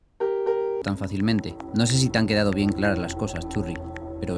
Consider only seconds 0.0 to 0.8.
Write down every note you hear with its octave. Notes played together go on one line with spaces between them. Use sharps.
G4 A#4
G4 A#4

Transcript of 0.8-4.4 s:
tan fácilmente. No sé si te han quedado bien claras las cosas, churri, pero